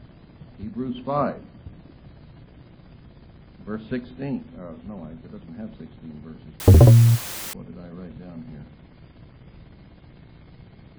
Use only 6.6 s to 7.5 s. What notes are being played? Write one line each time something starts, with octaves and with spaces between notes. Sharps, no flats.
G2
E2
B2
A#2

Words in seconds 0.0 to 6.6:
Hebrews 5. Verse 16. Uh, no, it doesn't have 16 verses.